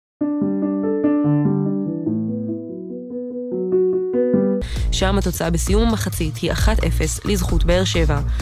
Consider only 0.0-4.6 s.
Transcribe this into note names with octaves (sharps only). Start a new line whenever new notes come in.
D4
G3
D4
A4
D4
D3
G3
D4
E3
A2
B3
E4
F#3
B3
B3
B3
F#3
F#4
F#4
B3
G3